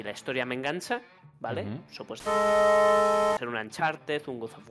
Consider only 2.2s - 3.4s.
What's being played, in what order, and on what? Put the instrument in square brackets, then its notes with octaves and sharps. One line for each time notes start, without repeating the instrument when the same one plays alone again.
[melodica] G#3 A4 D#5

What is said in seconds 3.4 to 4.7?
ser un Uncharted, un God of